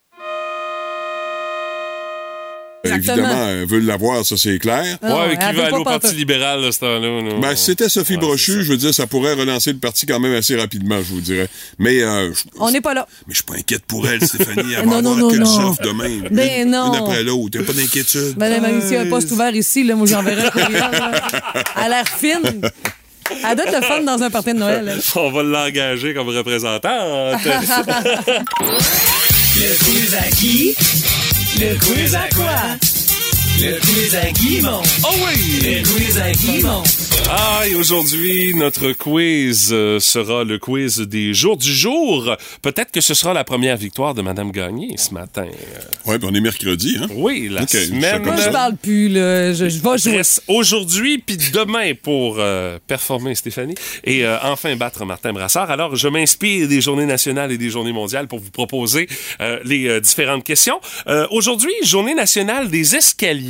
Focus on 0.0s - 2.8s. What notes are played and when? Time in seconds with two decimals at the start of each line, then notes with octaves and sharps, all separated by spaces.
0.17 F4 D#5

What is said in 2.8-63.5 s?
Exactement. évidemment, euh, veut l'avoir, ça c'est clair. Ah, ouais, mais qui va veut aller au Parti libéral, là, ce temps-là? là? Ben, si c'était Sophie Ouais, Brochu, je veux dire, ça pourrait relancer le parti quand même assez rapidement, je vous dirais. Mais, euh, je- On n'est pas là. mais je suis pas inquiète pour elle, Stéphanie. Elle Non, va non, avoir non, quelle non. demain. Ben une, non. Une après l'autre. T'as pas d'inquiétude. Madame Alicia, un poste ouvert ici, là, moi j'enverrai un. Elle a l'air fine. Elle doit être le fun dans un party de Noël. elle. On va l'engager comme représentante. Le quiz à qui? Le quiz à quoi? Le quiz à Guimont. oh oui! Le quiz à Guimont. Ah, et aujourd'hui, notre quiz euh, sera le quiz des jours du jour. Peut-être que ce sera la première victoire de Madame Gagné ce matin. Ouais, puis on est mercredi, hein? oui, la Ok, je semaine... Moi, je parle plus, là. Je, je vais jouer. reste aujourd'hui puis demain pour euh, performer Stéphanie et euh, enfin battre Martin Brassard. Alors, je m'inspire des journées nationales et des journées mondiales pour vous proposer euh, les euh, différentes questions. Euh, aujourd'hui, journée nationale des escaliers.